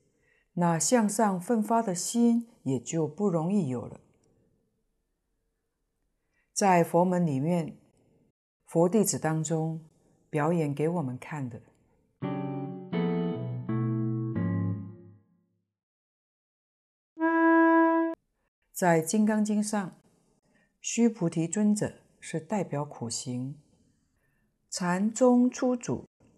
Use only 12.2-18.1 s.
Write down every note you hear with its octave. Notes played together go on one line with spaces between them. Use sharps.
C#3 F#3 D4 G4
F3 A#3 B3 E4 G#4 A4
B1
B2 A3 E4
G#2 F3 A#3 C#4
E4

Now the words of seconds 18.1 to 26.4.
在《金刚经》上，须菩提尊者是代表苦行；禅宗初祖